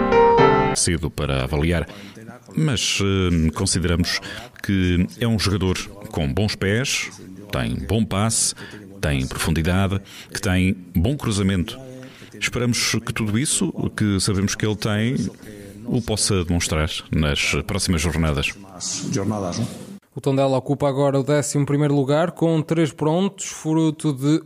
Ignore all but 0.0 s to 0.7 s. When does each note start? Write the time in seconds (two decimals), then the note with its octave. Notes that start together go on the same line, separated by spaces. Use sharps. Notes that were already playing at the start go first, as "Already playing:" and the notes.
Already playing: A#2 G3 C4
0.12 A#4
0.38 D2 C3 G3 A4